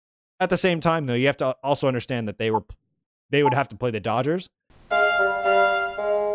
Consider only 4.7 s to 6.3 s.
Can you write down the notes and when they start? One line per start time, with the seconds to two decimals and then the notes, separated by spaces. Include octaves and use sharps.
4.91 G#3 F5
5.19 G3
5.44 G3 F5
5.98 G#3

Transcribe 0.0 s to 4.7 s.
At the same time though you have to also understand that they were they would have to play the dodgers.